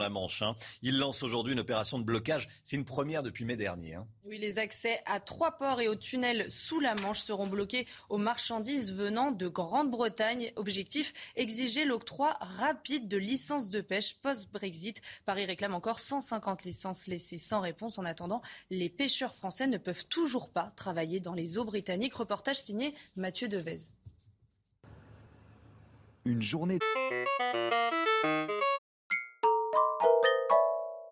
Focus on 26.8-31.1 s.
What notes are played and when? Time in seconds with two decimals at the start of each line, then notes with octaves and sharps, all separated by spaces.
26.81 A4
26.95 C4
27.10 B2
27.26 C#5
27.39 B3
27.53 A#2
27.71 A#3
27.91 E4
28.05 A4
28.23 D#3
28.48 G#3
28.61 C#5
29.10 F6 C7 C#7
29.43 A4 A#5 D6
29.73 D#5 B5 C6 D6
30.00 A#4 B4 E5 G#5 A#5
30.23 C5 D#6 A6 A#6 G7
30.50 C#5 D5 E5 G#5 B5 C#6